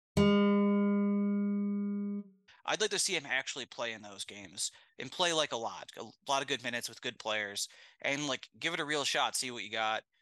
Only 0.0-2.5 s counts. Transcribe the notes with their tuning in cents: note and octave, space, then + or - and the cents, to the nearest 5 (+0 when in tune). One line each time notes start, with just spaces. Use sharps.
G#3 -40